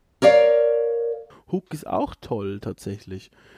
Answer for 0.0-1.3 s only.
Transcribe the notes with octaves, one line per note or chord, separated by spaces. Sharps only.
A#4 C#5 D5 F5